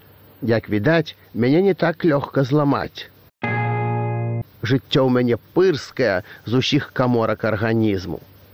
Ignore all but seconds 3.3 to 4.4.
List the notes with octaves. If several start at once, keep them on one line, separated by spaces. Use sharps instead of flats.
A#2 F3 G#4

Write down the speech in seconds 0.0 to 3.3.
Як відаць, мяне не так лёгка зламаць.